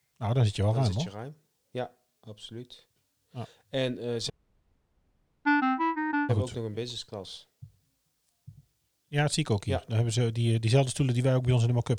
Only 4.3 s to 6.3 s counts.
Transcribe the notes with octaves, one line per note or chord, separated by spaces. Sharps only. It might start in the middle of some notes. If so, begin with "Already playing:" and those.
D4
C4
E4
D#4
D4